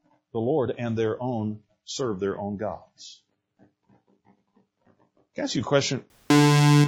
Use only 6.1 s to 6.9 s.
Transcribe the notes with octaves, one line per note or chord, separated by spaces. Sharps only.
D3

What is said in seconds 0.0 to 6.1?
the Lord and their own, served their own gods. I ask you a question.